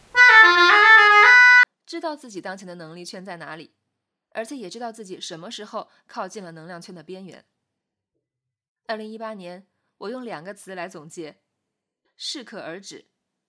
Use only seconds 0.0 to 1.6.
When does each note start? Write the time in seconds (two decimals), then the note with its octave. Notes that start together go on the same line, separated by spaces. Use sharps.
0.16 B4
0.29 A4
0.43 F4
0.57 F4
0.70 G#4
0.83 A4
0.97 G#4
1.09 G#4
1.24 B4